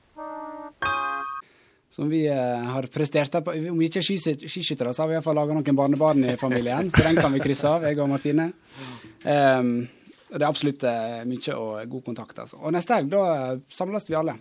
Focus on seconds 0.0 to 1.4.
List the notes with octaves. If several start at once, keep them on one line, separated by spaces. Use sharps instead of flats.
D4 D#4
C#4 F4 G#4 C#6 D#6 G6 D#7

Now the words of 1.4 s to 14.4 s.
som vi har prestert. Om vi ikke er skiskyttere, så har vi iallfall laga noen barnebarn i familien, så den kan vi krysse av, jeg og Martine. Um, og Det er absolutt uh, mye og god kontakt. Altså. Og Neste helg da uh, samles vi alle.